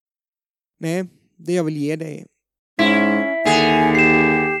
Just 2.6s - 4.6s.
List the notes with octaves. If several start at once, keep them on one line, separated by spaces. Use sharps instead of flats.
G#2 C#4 E4 B6
D#2 D3 G#4 G#5
G4 C7 E7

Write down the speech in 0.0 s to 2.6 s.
Nej, det jag vill ge dig